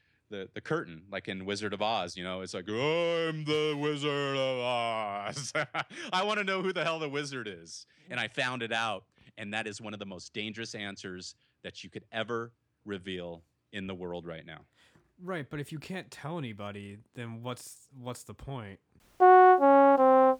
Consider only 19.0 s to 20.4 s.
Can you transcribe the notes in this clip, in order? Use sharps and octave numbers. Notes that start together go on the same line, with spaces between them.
F#4
C#4
C4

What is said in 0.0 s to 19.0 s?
the the curtain, like in Wizard of Oz. You know, it's like I'm the Wizard of Oz. I want to know who the hell the wizard is, and I found it out, and that is one of the most dangerous answers that you could ever reveal in the world right now. Right, but if you can't tell anybody, then what's what's the point?